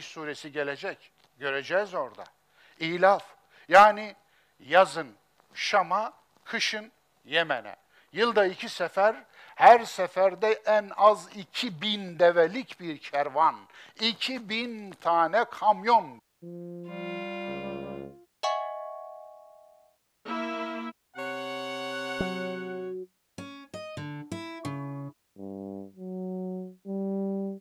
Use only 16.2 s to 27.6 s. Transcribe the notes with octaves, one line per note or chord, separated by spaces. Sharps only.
F3
G3 F4
C#2
D#5 E5 F#5 G#5 C#6
A#3 E4 E5
C3 C#5 F#5
F#3
C#4
D#5
D3
E4
C#3
G2
F#3
G3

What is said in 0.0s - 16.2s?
suresi gelecek. Göreceğiz orada. İlaf. Yani yazın Şam'a, kışın Yemen'e. Yılda iki sefer, her seferde en az iki bin develik bir kervan, iki bin tane kamyon